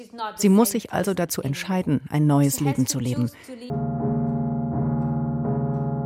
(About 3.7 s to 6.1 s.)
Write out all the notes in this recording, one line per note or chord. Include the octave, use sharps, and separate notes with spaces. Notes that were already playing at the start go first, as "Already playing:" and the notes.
Already playing: D#2 C#3 G#3
D#2 C#3 G#3
D#2 C#3 G#3
D#2 C#3 G#3